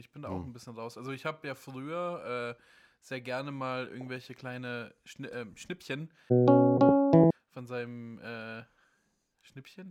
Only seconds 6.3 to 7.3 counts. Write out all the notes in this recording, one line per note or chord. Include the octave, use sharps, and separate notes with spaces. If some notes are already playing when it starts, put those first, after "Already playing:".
Already playing: B2
C#4
C#4
E3